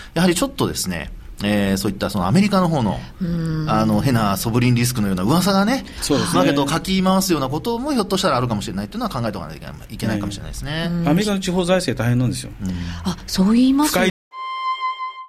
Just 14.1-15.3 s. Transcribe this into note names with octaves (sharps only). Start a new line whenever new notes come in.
C6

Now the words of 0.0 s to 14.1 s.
やはりちょっとですね、えー、そういったそのアメリカの方のあの変なソブリンリスクのような噂がね、そうですね。マーケットをかき回すようなこともひょっとしたらあるかもしれないというのは考えておかないといけないかもしれないですね、アメリカの地方財政大変なんですよ、あそう言いますよね。